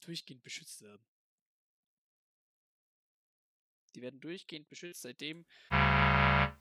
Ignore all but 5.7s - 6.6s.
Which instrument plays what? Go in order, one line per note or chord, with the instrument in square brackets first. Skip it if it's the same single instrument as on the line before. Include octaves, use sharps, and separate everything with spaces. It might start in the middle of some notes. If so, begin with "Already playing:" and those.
Already playing: [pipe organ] D2 C#3 G3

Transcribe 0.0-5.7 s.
durchgehend beschützt werden. Die werden durchgehend beschützt, seitdem,